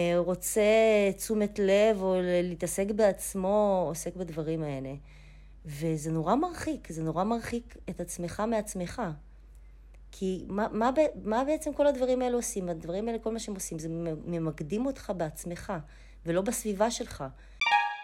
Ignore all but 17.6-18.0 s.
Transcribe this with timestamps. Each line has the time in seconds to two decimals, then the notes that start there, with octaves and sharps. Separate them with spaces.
17.61 D6
17.66 A#5
17.71 G#5